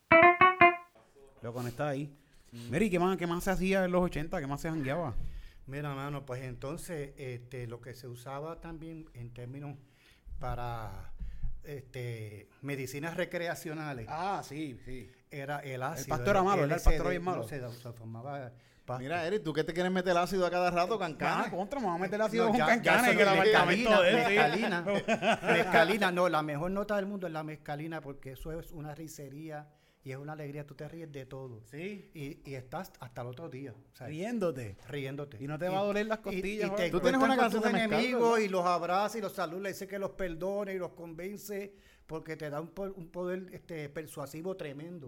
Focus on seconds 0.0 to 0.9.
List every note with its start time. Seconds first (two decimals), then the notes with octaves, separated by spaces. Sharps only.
0.12 E4
0.23 F4
0.41 F#4
0.61 F4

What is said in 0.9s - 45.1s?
lo conectas ahí. Mira, ¿y qué más, qué más se hacía en los 80? ¿Qué más se jangueaba? Mira, mano, pues entonces este, lo que se usaba también en términos para este, medicinas recreacionales Ah, sí, sí. era el ácido. pasto era malo, ¿verdad? El pasto era bien no, malo. se, se formaba pasto. Mira, Eric, ¿tú qué te quieres meter ácido a cada rato, Ah, cancana? contra, me vamos a meter ácido No, con ya- ya cancana eso que el no, apartamento de él, sí. mezcalina, mezcalina, no, la mejor nota del mundo es la mezcalina porque eso es una risería y es una alegría, tú te ríes de todo. Sí. Y, y estás hasta el otro día, Riéndote. riéndote. Y no te va a doler las y- costillas, Y, te Tú tienes encuentras una con canción tus de enemigos y los abraza y los saluda y dice que los perdone y los convence porque te da un, po- un poder este, persuasivo tremendo.